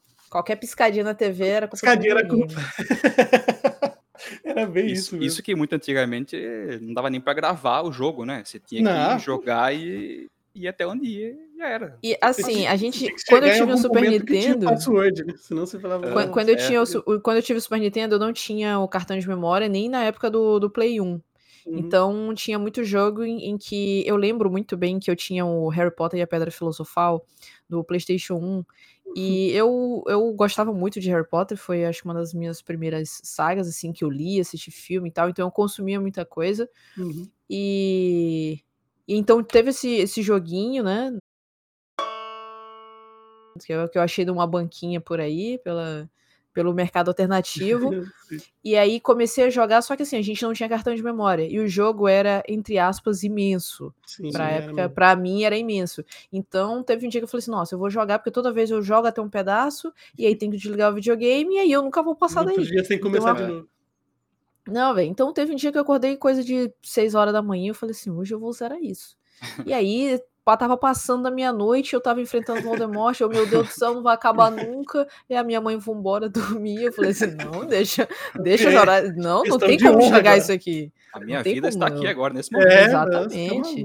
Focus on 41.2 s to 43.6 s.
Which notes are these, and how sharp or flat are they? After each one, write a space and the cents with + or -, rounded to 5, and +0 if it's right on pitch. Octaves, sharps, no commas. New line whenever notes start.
A3 +10 D#5 +0 C#6 +25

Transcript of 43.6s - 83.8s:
Que eu, que eu achei numa banquinha por aí, pela, pelo mercado alternativo. E aí comecei a jogar, só que assim, a gente não tinha cartão de memória. E o jogo era, entre aspas, imenso. Sim, Pra época, pra mim era imenso. Então teve um dia que eu falei assim: nossa, eu vou jogar, porque toda vez eu jogo até um pedaço, e aí tenho que desligar o videogame, e aí eu nunca vou passar daí. dia sem começar Então, de é. novo. Não, velho. Então teve um dia que eu acordei coisa de 6 horas da manhã. Eu falei assim: hoje eu vou zerar isso. e aí tava passando da meia-noite, eu tava enfrentando o Voldemort. Eu, meu Deus do céu, não vai acabar nunca. E a minha mãe foi embora dormir. Eu falei assim: não, deixa, deixa É, eu jogar. Não, não questão tem como honra jogar agora. isso aqui. A minha vida como está não. aqui agora, nesse momento. É, Exatamente.